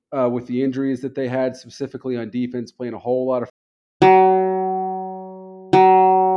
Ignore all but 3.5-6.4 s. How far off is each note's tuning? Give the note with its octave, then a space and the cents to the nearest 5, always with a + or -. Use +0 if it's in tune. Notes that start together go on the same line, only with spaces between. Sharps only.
F#3 +30
F#3 +25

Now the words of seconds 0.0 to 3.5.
uh, with the injuries that they had, specifically on defense, playing a whole lot of